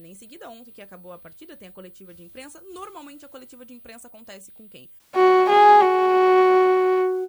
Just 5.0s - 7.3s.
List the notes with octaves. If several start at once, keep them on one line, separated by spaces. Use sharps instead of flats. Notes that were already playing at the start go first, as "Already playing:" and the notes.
F#4
G#4
F#4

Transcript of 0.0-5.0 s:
Né? Em seguida, ontem que acabou a partida, tem a coletiva de imprensa. Normalmente a coletiva de imprensa acontece com quem?